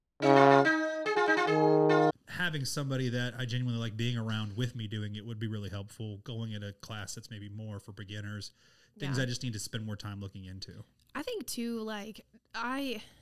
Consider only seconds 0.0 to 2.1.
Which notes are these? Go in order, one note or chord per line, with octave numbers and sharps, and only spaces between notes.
C#3 D#4
F4
F4
D#4
G#4
F4
D#4
F4
D#3 G#4
F4